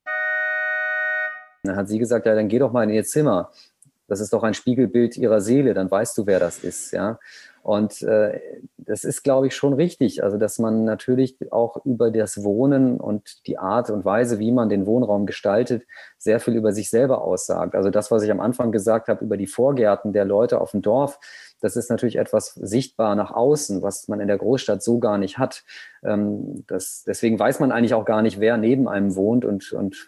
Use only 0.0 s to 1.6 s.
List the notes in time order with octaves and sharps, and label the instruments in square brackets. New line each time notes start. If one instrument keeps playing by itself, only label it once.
[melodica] D#5 F#5